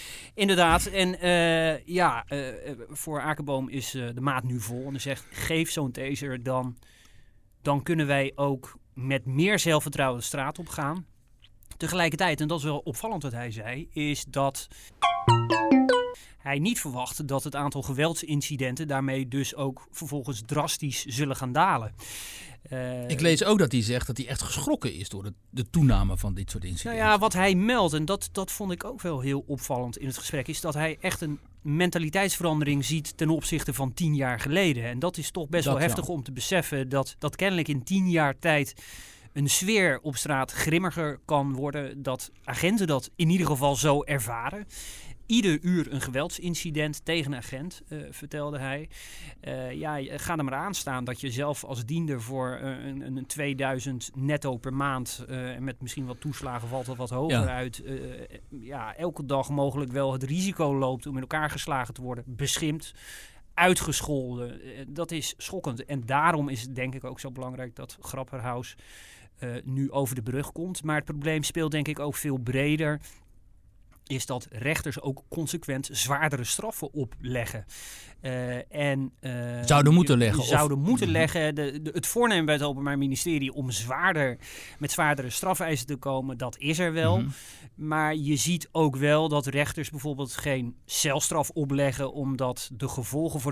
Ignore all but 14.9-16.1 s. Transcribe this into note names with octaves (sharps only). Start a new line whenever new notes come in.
F5 G5 C6 C#6
A#2 A#5 E6
E4 C#5 A5
C4
B4 B5